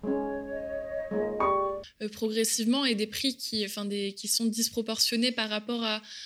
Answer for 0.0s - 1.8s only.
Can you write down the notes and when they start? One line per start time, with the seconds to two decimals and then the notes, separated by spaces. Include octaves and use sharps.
0.03 G#3 C#4 C#5
0.52 D#5
1.11 G#3 A#3
1.39 G4 D5 C#6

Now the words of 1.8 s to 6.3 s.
progressivement et des prix qui, enfin, des, qui sont disproportionnés par rapport à,